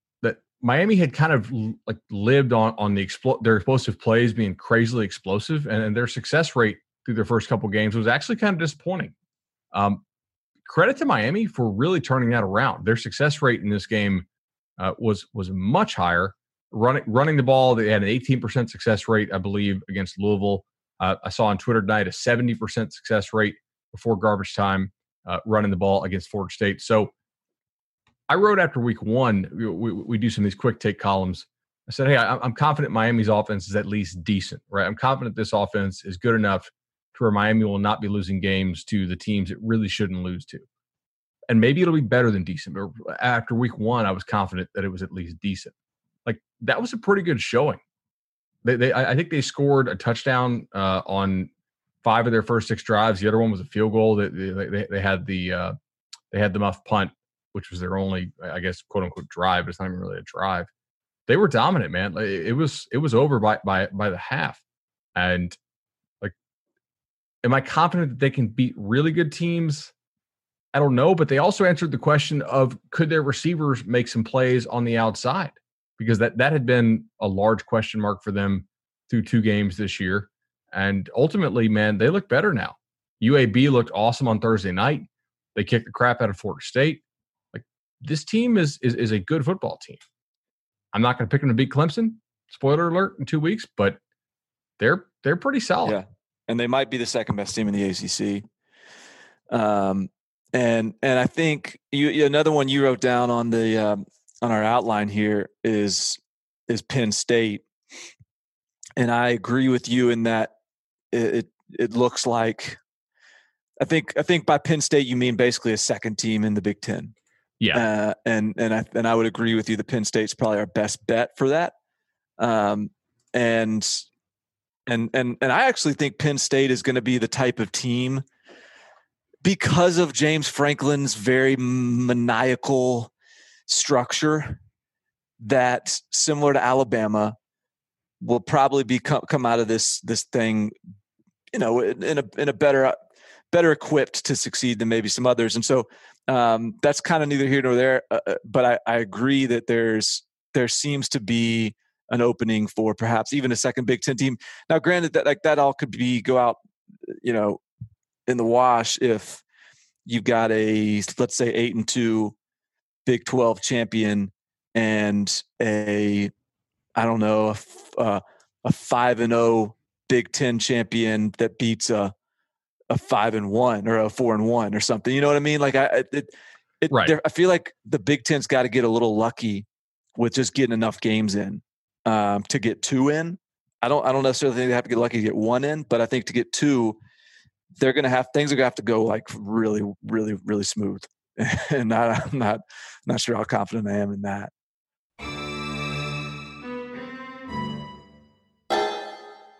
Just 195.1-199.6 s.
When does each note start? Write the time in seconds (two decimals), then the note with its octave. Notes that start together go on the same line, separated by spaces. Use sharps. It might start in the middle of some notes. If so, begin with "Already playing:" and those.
195.20 D2 D3 D6 E6
196.61 B3
196.94 C4
197.48 D2 G2 B5
198.70 G#4 G5 A5